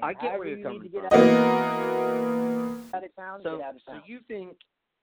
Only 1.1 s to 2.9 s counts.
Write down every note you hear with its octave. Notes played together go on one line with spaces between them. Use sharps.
E3 A#3 B3 F#4 D#5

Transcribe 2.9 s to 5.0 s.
out of town, So, get out of so you think,